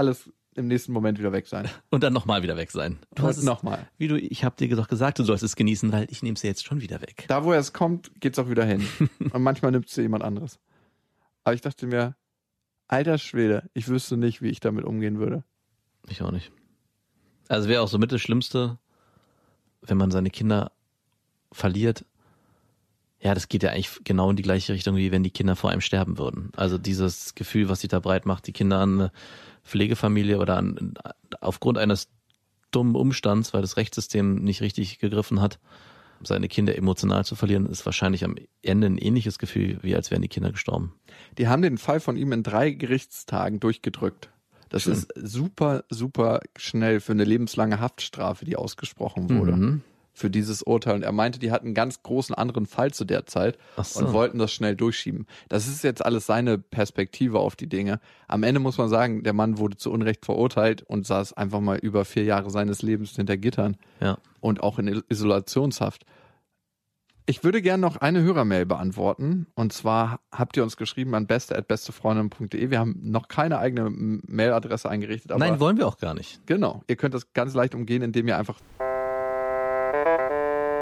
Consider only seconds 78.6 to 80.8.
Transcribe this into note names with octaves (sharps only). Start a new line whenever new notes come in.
C3
D3
E3
C3
D3